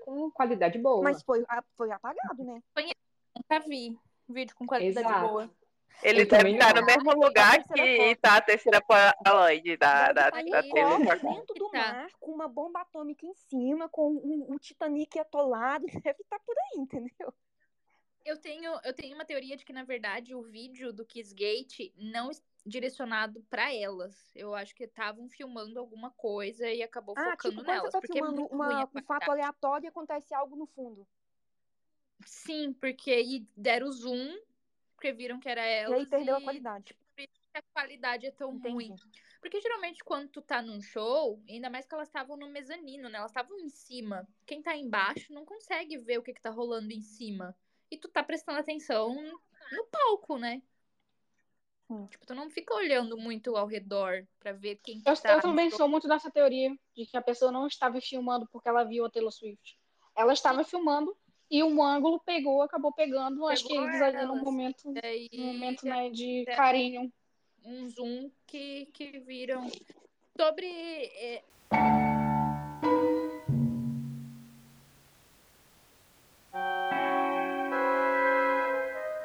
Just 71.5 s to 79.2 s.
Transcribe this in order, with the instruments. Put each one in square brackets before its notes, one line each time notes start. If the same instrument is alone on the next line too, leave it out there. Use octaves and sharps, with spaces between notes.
[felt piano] D2 D3 F#5 A5 C#7
D#4 B4 B5
[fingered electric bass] C#3 A#3
[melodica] F#3 [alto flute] G5
[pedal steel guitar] C#4 E4 F#4
[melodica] B4 E5 G#5 [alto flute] C5
[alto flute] D#5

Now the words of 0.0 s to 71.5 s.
com qualidade boa. Mas foi, foi apagado, né? Nunca vi vídeo com qualidade Exato. boa. Ele Eu deve também estar no mesmo lugar que foto. tá a terceira Polaroid da, da, da um copo Swift. dentro do Tá. mar, com uma bomba atômica em cima, com o, o Titanic atolado, deve estar por aí, entendeu? Eu tenho, eu tenho uma teoria de que, na verdade, o vídeo do Kissgate não é direcionado pra elas. Eu acho que estavam filmando alguma coisa e acabou Ah, focando tipo, nelas. tá porque é filmando muito ruim uma, a um fato aleatório e acontece algo no fundo. Sim, porque aí deram zoom, porque viram que era E elas. aí perdeu a e qualidade. por isso que a qualidade é tão Entendi. ruim. Porque geralmente quando tu tá num show, ainda mais que elas estavam no mezanino, né? Elas estavam em cima. Quem tá embaixo não consegue ver o que, que tá rolando em cima. E tu tá prestando atenção no palco, né? Sim. Tipo, tu não fica olhando muito ao redor pra ver quem Eu, que tá. eu também sou muito dessa teoria de que a pessoa não estava filmando porque ela viu a Taylor Swift. Ela estava filmando e um ângulo pegou, acabou pegando. acho que Pegou eles ali elas, momento, E aí, num momento né, de é. carinho. um zoom que, que viram. Sobre eh,